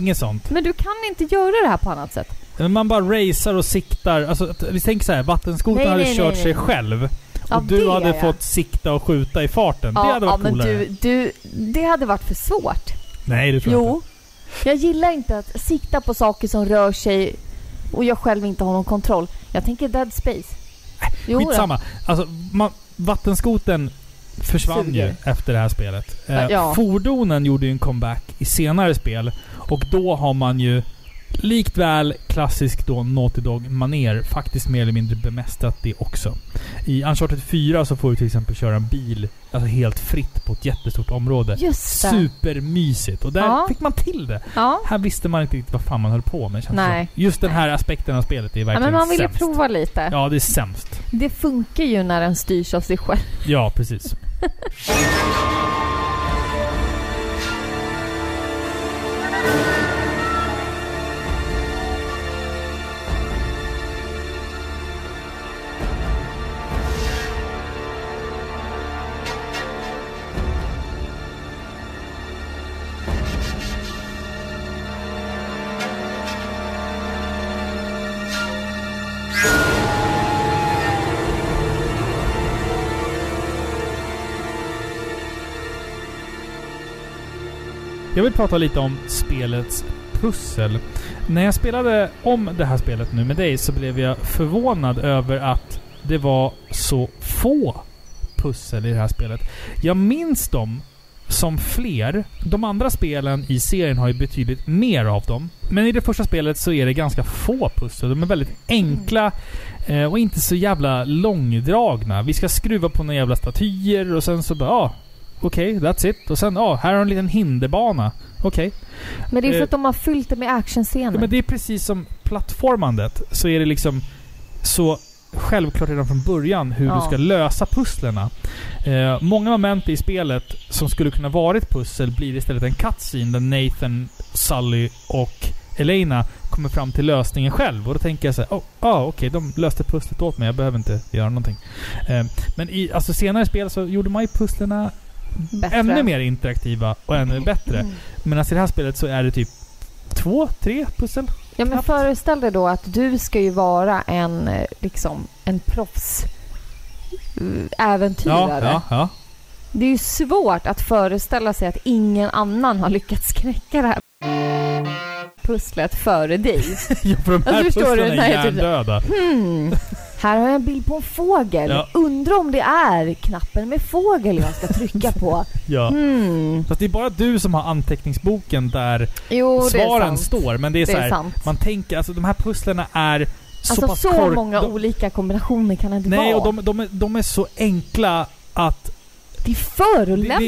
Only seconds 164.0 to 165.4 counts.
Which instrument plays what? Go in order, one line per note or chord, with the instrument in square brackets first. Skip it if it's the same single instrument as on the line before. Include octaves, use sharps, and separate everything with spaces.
[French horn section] D3 [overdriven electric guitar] F4 F#4
[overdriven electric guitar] F3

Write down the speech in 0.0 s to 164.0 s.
Inget sånt. Men du kan inte göra det här på annat sätt. Men Man bara racear och siktar. Alltså, vi tänker så här, vattenskotern hade nej, kört nej, sig nej. själv. Och Ja, du hade ja. fått sikta och skjuta i farten. det hade ja, varit men coolare. du, du, det hade varit för svårt. Nej, det tror jag Jo. inte. Jag gillar inte att sikta på saker som rör sig och jag själv inte har någon kontroll. Jag tänker Dead Space. Jo då. Skitsamma. Alltså, man, vattenskoten försvann Suger. ju efter det här spelet. Eh, Ja. Fordonen gjorde ju en comeback i senare spel. Och då har man ju likt väl klassisk då Naughty dog maner faktiskt mer eller mindre bemästrat det också. I Uncharted 4 så får du till exempel köra en bil alltså helt fritt på ett jättestort område. Just det. Supermysigt. Och där Ja. fick man till det. Ja. Här visste man inte riktigt vad fan man höll på med Nej. som. Just den här aspekten av spelet är ja, verkligen men man ville sämst. prova lite. Ja, det är sämst. Det funkar ju när den styrs av sig själv. Ja, precis. Jag vill prata lite om spelets pussel. När jag spelade om det här spelet nu med dig så blev jag förvånad över att det var så få pussel i det här spelet. Jag minns dem som fler. De andra spelen i serien har ju betydligt mer av dem. Men i det första spelet så är det ganska få pussel. De är väldigt enkla eh, och inte så jävla långdragna. Vi ska skruva på några jävla statyer och sen så bara ah, Okej, that's it. Och sen, ja, här har en liten hinderbana. Okej. Men det är för Eh, att de har fyllt det med actionscener. Ja, men det är precis som plattformandet. Så är det liksom så självklart redan från början hur Ja. du ska lösa pusslerna. Eh, många moment i spelet som skulle kunna varit pussel blir istället en cutscene där Nathan, Sully och Elena kommer fram till lösningen själv. Och då tänker jag så här, oh, ah, okej, de löste pusslet åt mig. Jag behöver inte göra någonting. Eh, men i alltså, senare spel så gjorde man ju pusslerna Bättre. ännu mer interaktiva och ännu bättre. Mm. Medan i det här spelet så är det typ två, tre pussel. Ja men föreställ dig då att du ska ju vara en, eh, liksom, en proffs eh, äventyrare. Ja, ja, ja. Det är ju svårt att föreställa sig att ingen annan har lyckats knäcka det här